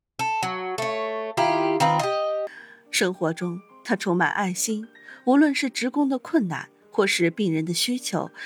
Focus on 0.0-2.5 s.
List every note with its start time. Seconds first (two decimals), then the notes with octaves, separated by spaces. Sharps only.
0.19 A4
0.43 F#3
0.78 A3 C#5
1.37 D#3 E4 F4 G4
1.80 D#3 C4 F4 B4
1.99 G4 D#5